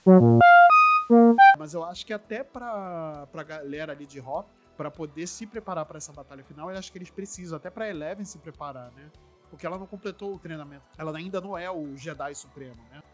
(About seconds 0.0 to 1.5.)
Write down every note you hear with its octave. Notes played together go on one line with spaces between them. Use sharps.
F#3
A#2
F5
D#6
A#3
G5